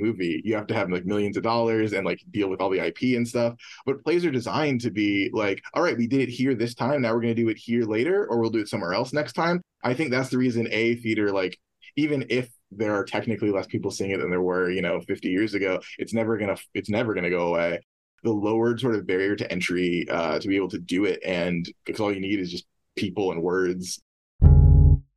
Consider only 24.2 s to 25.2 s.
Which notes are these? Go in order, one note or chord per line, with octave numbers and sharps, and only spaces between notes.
F#1 D#2 C#3